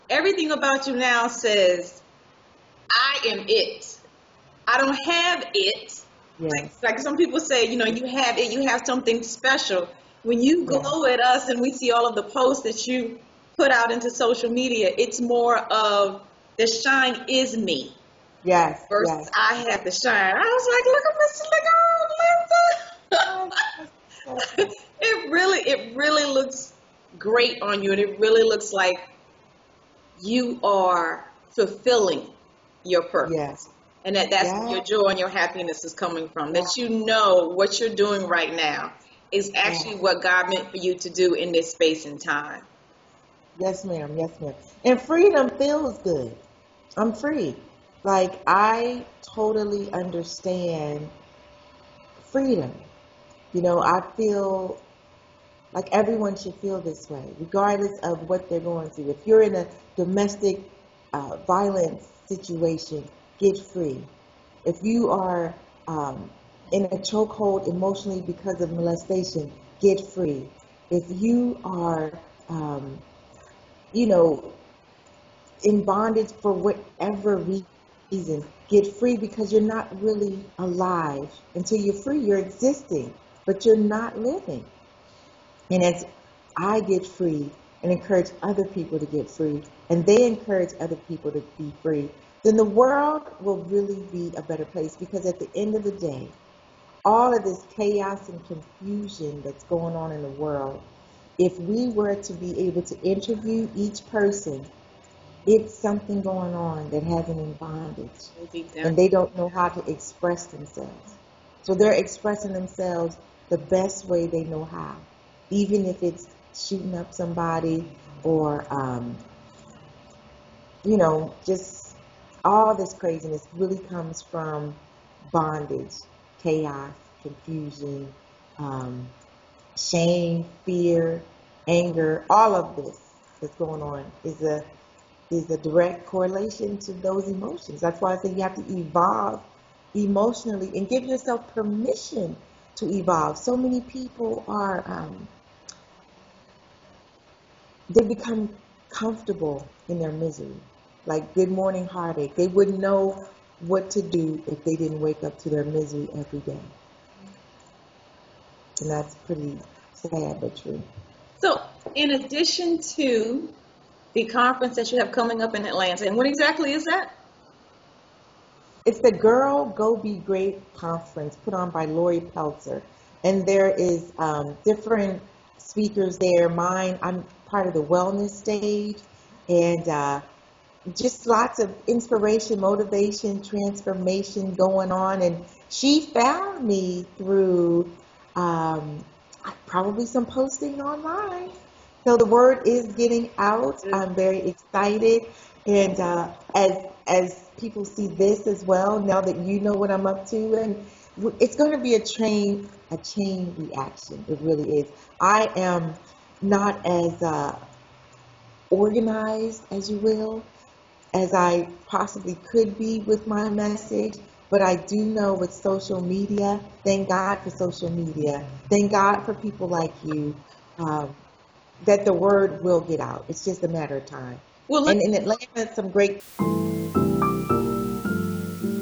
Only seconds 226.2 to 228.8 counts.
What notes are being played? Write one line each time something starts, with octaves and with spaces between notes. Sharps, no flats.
G2 E3 A3 C6
D2 C3 E3 G3 E6
D6
C2 A#2 G3 E6
G2 F3 A3 F6
A2 G3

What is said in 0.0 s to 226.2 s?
Everything about you now says, "I am it." I don't have it. Like, Yes, like some people say, you know, you have it. You have something special. When you glow at us and we see all of the posts that you put out into social media, it's more of the shine is me yes, versus yes. I have the shine. I was like, look at Miss, look at Linda. It really, it really looks great on you, and it really looks like you are fulfilling your purpose. Yes, And that that's Yeah. your joy and your happiness is coming from. That you know what you're doing right now is actually Yeah. what God meant for you to do in this space and time. yes, ma'am, yes, ma'am. And freedom feels good. I'm free. Like I totally understand freedom. You know, I feel like everyone should feel this way, regardless of what they're going through. If you're in a domestic uh, violence situation, get free. If you are um, in a chokehold emotionally because of molestation, get free. If you are, um, you know, in bondage for whatever reason, get free because you're not really alive. Until you're free, you're existing, but you're not living. And as I get free and encourage other people to get free, and they encourage other people to be free, then the world will really be a better place. Because at the end of the day, all of this chaos and confusion that's going on in the world, if we were to be able to interview each person, it's something going on that has them in bondage and they don't know how to express themselves. So they're expressing themselves the best way they know how, even if it's shooting up somebody or, um, you know, just all this craziness really comes from bondage, chaos, confusion, um, shame, fear, anger. All of this that's going on is a is a direct correlation to those emotions. That's why I say you have to evolve emotionally and give yourself permission to evolve. So many people are, um, they become comfortable in their misery. Like good morning heartache. They wouldn't know what to do if they didn't wake up to their misery every day. And that's pretty sad but true. So, in addition to the conference that you have coming up in Atlanta, and what exactly is that? It's the Girl Go Be Great conference put on by Lori Peltzer, and there is um, different speakers there. Mine, I'm part of the wellness stage, and uh, just lots of inspiration, motivation, transformation going on. And she found me through um, probably some posting online. So the word is getting out. I'm very excited, and uh, as as people see this as well, now that you know what I'm up to, and it's going to be a train a chain reaction. It really is. I am not as uh, organized, as you will, as I possibly could be with my message. But I do know with social media, thank God for social media. Thank God for people like you. Um, that the word will get out. It's just a matter of time. Well, And in Atlanta, some great